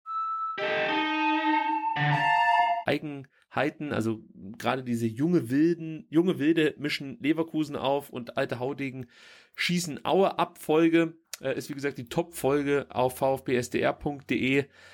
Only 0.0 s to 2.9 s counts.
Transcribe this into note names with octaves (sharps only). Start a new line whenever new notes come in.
E6
G4 A4 D#5
D#4 A5
D3
F5 A5 A#5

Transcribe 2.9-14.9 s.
Eigenheiten, also gerade diese junge Wilden, junge Wilde mischen Leverkusen auf und alte Haudegen schießen Aue ab. Äh, ist wie gesagt die Top-Folge auf vfbsdr.de.